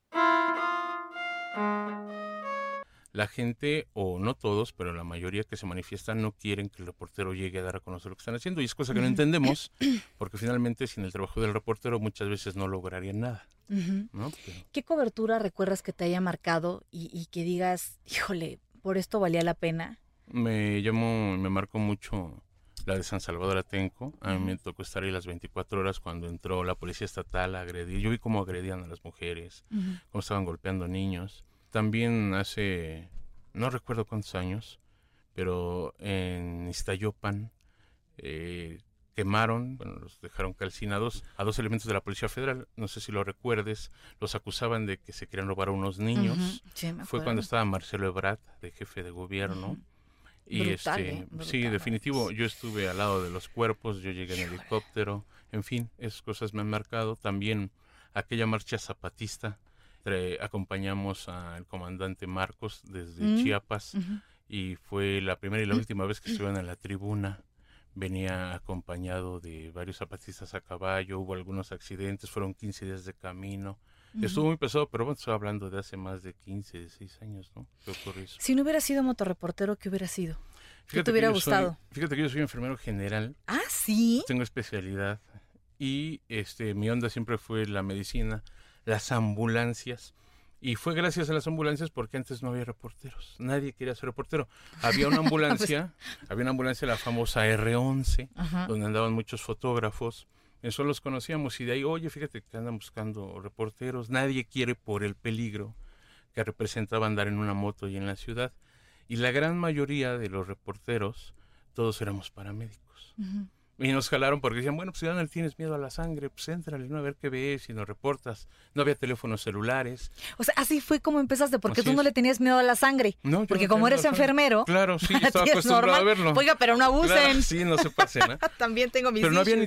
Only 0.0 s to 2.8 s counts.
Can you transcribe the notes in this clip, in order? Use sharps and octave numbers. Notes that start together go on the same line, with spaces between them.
E4 F4
F4 D#6
F5
G#3
D#5
C#5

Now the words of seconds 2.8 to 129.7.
La gente, o no todos, pero la mayoría que se manifiestan no quieren que el reportero llegue a dar a conocer lo que están haciendo y es cosa que no entendemos porque finalmente sin el trabajo del reportero muchas veces no lograrían nada. Ujú. ¿no? Pero- ¿Qué cobertura recuerdas que te haya marcado y, y que digas, híjole, por esto valía la pena? Me llamó, me marcó mucho la de San Salvador Atenco. A mí me tocó estar ahí las 24 horas cuando entró la policía estatal a agredir. Yo vi cómo agredían a las mujeres, cómo estaban golpeando niños. También hace, no recuerdo cuántos años, pero en Iztayopan eh, quemaron, bueno, los dejaron calcinados a dos elementos de la Policía Federal. No sé si lo recuerdes, los acusaban de que se querían robar a unos niños. Ujú, sí, me Fue cuando estaba Marcelo Ebrard, de jefe de gobierno. Y Brutal, este, ¿eh? Brutal, sí, definitivo, yo estuve al lado de los cuerpos, yo llegué en helicóptero, en fin, esas cosas me han marcado. También aquella marcha zapatista, acompañamos al comandante Marcos desde Mm, Chiapas y fue la primera y la última vez que estuvieron en la tribuna. Venía acompañado de varios zapatistas a caballo, hubo algunos accidentes, fueron 15 días de camino. Estuvo muy pesado, pero bueno, estoy hablando de hace más de 15, 16 años, ¿no? ¿Qué ocurrió eso? Si no hubiera sido motorreportero, ¿qué hubiera sido? ¿Qué te hubiera soy- gustado? fíjate que yo soy enfermero general. Ah, sí. Tengo especialidad. Y este mi onda siempre fue la medicina, las ambulancias. Y fue gracias a las ambulancias porque antes no había reporteros. Nadie quería ser reportero. Había una ambulancia, había una ambulancia, la famosa R11, Ajá. donde andaban muchos fotógrafos. Eso los conocíamos y de ahí, oye, fíjate que andan buscando reporteros. Nadie quiere por el peligro que representaba andar en una moto y en la ciudad. Y la gran mayoría de los reporteros, todos éramos paramédicos. Y nos jalaron porque decían, bueno, pues si ya no le tienes miedo a la sangre, pues éntrale, ¿no? A ver qué ves y nos reportas. No había teléfonos celulares. O sea, así fue como empezaste, porque Así tú no le tenías miedo a la sangre. No, porque no como eres enfermero. Claro, sí, estaba es acostumbrado a normal. verlo. Oiga, pero no abusen. Claro, sí, no se pasen, ¿eh? También tengo mis Pero no había ni